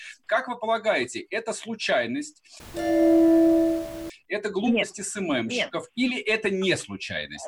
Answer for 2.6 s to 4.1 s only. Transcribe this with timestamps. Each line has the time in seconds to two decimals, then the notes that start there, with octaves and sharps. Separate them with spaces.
2.76 E4 D5 F5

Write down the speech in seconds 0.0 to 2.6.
Как вы полагаете, это случайность,